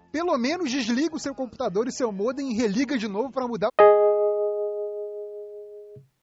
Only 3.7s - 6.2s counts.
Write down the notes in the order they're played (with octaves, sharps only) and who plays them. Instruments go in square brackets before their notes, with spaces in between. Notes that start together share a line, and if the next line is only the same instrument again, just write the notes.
[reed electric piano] G#4 D#5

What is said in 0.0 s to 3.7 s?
Pelo menos desliga o seu computador e seu modem e religa de novo pra mudar